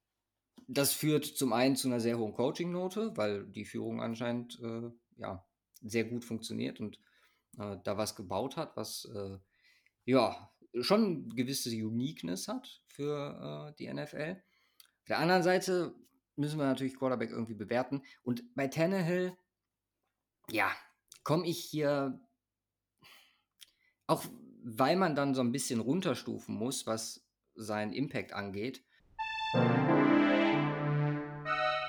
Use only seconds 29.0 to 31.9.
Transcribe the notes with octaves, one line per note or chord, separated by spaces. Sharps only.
A5
B2 D3 F3 A#3 C4
G#3 C4 D4 E4
D3
D#5 F#5 E6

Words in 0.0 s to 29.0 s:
das führt zum einen zu einer sehr hohen Coaching-Note, weil die Führung anscheinend äh, ja, sehr gut funktioniert und äh, da was gebaut hat, was äh, ja schon gewisse Uniqueness hat für äh, die NFL. Auf der anderen Seite müssen wir natürlich Quarterback irgendwie bewerten. Und bei Tannehill, ja, komme ich hier auch weil man dann so ein bisschen runterstufen muss, was seinen Impact angeht,